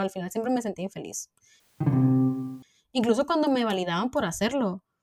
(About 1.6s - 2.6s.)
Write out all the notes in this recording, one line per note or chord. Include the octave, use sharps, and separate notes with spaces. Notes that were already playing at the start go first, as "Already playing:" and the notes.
D#3
D3
C3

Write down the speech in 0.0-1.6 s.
al final siempre me sentía infeliz.